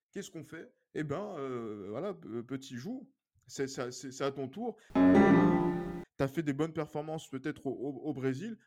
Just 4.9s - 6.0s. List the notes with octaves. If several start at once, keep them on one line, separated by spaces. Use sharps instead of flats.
F#2
D3 G3
F3